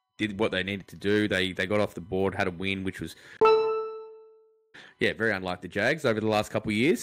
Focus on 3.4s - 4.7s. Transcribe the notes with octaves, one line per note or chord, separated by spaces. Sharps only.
A4 E6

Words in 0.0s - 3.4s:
did what they needed to do. They they got off the board, had a win, which was